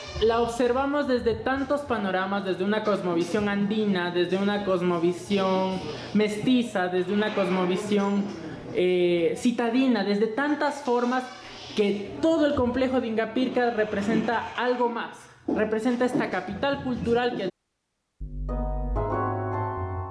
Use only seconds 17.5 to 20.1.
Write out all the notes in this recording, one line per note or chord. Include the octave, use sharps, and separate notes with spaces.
G1
A#3 B3 D#5
G#2 G#3 D#4 E5
C4 F#4 C#5
C5 A5 C6
F#2